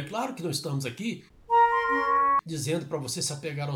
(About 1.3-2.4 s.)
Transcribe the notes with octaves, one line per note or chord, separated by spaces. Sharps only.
A#4 A#5
C6
C#4 C6